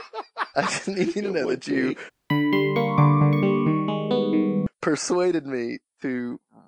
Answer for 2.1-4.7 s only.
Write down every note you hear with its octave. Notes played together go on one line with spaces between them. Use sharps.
D3 B5
G3 C6
A#3 C#6
D3 D6
D3
C#6
G3
D#3
G#3
B3
D#3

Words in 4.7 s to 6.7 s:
persuaded me to